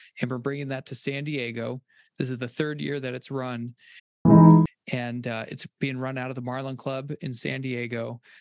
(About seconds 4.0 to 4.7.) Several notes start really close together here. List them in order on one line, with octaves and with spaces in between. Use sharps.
E3 G#3 D#4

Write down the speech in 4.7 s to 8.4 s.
and uh, it's being run out of the Marlin Club in San Diego